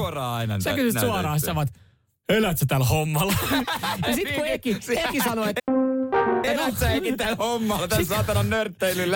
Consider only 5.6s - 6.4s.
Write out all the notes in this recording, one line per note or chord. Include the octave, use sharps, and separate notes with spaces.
C4
G4 A#4 G5
A#3 F#4